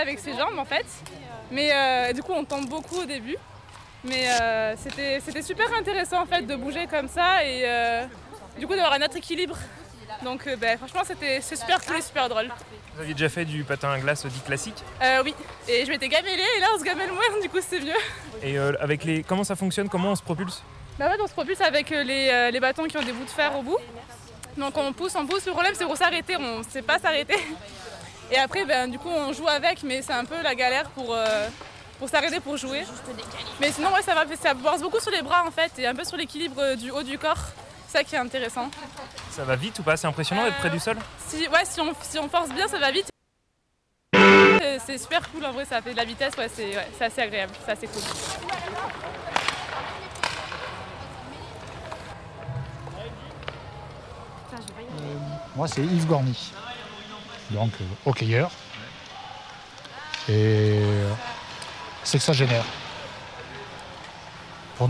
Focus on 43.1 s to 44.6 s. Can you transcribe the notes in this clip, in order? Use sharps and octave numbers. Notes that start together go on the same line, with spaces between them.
G3 A4 B4